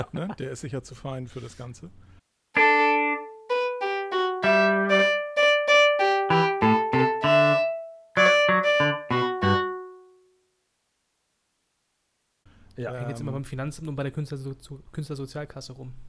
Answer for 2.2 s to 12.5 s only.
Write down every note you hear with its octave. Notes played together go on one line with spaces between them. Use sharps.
D4 A4
B4
G4
F#4
G3 E5
D5
D5
D5
G4
E3 G4
A2 A4
C3 A4
D3 E5
F#3 D5
F#3
D5
D3
B2 F#4
G2 F#4